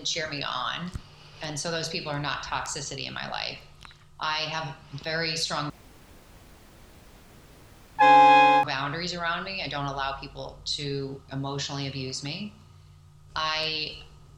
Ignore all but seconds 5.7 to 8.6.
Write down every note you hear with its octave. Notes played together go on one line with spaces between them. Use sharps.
D3 C#4 C5 G#5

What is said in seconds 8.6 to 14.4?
boundaries around me. I don't allow people to emotionally abuse me. I